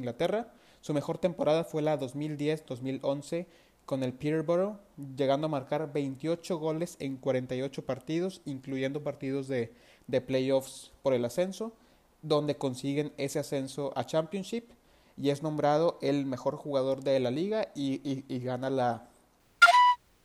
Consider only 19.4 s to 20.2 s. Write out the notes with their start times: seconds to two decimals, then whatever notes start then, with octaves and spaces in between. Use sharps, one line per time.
19.62 F6
19.67 F5
19.73 B5